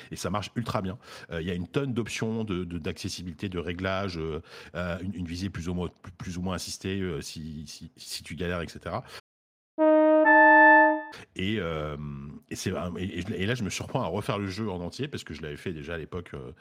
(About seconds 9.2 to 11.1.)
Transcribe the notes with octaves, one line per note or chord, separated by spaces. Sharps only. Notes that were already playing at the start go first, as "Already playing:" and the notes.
D#4
D#4 A5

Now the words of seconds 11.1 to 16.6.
Et, et, c'est, et, là, je me surprends à refaire le jeu en entier parce que je l'avais fait déjà à l'époque.